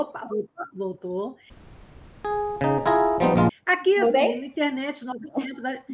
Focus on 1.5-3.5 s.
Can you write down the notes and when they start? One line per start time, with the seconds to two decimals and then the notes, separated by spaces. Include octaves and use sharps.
2.25 G#4
2.61 C#3 D#4
2.86 E4 F4 G#4 A#5
3.20 F3 G3 B3 C4 D#4
3.36 A#1 G#3 F4